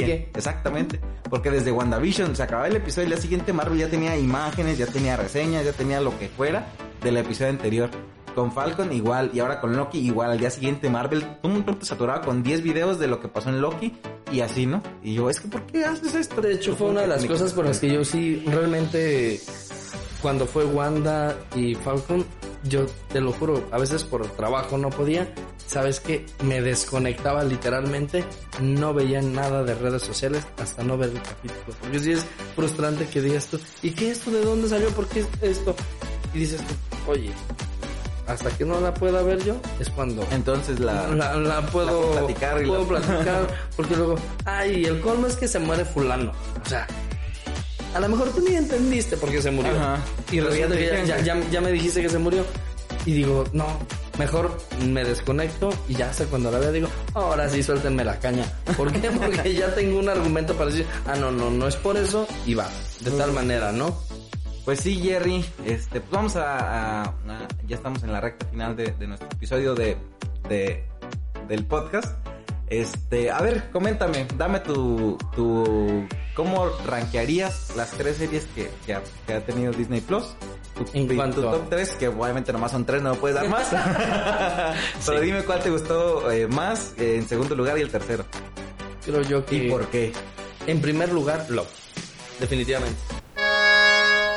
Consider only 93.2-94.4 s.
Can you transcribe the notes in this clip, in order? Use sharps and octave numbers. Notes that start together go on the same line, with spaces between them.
G#3 C#5